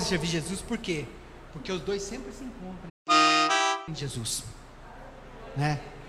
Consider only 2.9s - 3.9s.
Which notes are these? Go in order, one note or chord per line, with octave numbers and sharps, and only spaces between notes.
D#3 F4 D#6
E4 G4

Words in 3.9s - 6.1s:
em Jesus. Né?